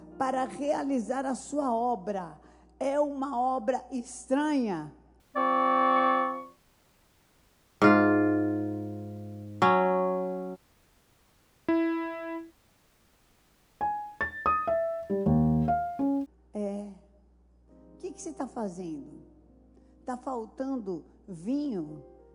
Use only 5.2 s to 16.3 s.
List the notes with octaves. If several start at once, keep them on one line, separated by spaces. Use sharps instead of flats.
F3 C4 D5 C#6
G#2 F4
F#3 C#4
E4
G#5
A6
D#6
E5
G3
D#2
F5
C#4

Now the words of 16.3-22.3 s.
É o que, que você está fazendo? Está faltando vinho